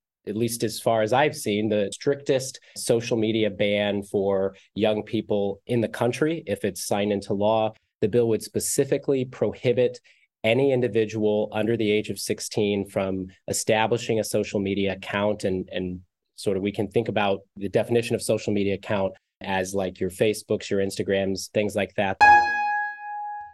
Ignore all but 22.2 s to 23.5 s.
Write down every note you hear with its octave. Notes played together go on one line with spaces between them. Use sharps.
G#5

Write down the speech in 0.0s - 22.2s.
at least as far as I've seen, the strictest social media ban for young people in the country. If it's signed into law, the bill would specifically prohibit any individual under the age of 16 from establishing a social media account and and sort of we can think about the definition of social media account as like your Facebooks, your Instagrams, things like that.